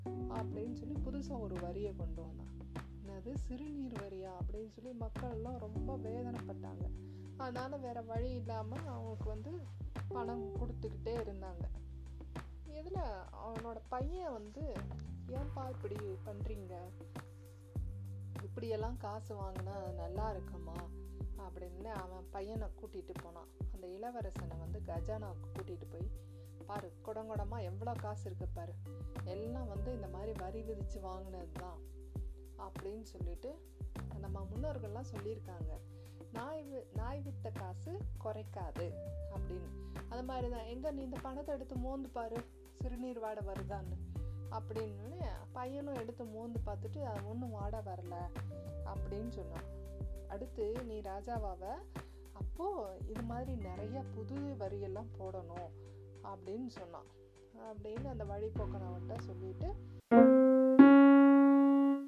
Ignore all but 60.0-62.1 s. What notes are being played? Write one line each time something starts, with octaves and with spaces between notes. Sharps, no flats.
A#3
C4
C#4